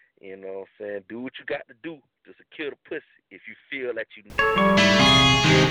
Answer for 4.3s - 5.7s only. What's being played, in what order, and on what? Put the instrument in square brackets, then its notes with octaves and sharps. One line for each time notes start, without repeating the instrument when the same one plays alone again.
[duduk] A4 [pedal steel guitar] C#5
[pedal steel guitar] F3 C#6 [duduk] G3
[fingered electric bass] G#2 [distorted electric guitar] A3 [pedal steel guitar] E4
[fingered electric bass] A#1 E2 C3 [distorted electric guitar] G#4 [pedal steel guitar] F5 C6 C#6
[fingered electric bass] G2 D#3 [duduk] C3 [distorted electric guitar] G#3 C4 [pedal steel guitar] C5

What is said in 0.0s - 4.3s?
You know what I'm saying? Do what you got to do to secure the pussy if you feel that you